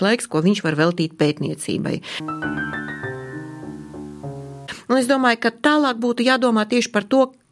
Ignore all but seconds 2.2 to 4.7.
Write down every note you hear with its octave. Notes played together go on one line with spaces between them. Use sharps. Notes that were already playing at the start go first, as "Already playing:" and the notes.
Already playing: D#3
E6
D2 F#6
G6
D2 A6
A#6
C3 A6
D#3
D2
D2
C#3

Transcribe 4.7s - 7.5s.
Un es domāju, ka tālāk būtu jādomā tieši par to,